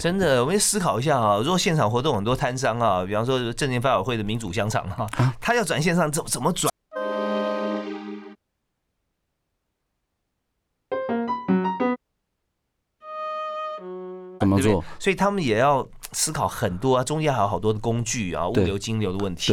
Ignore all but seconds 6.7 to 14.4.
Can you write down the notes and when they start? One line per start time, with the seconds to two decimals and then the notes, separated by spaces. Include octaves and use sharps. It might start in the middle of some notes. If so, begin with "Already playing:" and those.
6.94 G#3 D4 D#4 G4 C5 D#5
10.92 C5
11.09 A#3
11.28 B5
11.48 F#3
11.64 A#5
11.80 B3
13.05 D#5
13.81 F#3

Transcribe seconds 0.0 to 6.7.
真的，我们思考一下啊，如果现场活动很多摊商啊，比方说证券发委会的民主香肠啊，他要转线上怎怎么转？